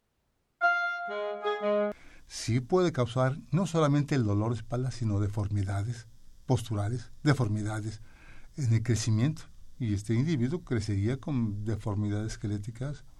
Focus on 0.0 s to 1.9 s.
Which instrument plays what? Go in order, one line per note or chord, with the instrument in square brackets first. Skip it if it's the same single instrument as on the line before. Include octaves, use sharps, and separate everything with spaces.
[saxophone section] F5
G#3
G#4
G#3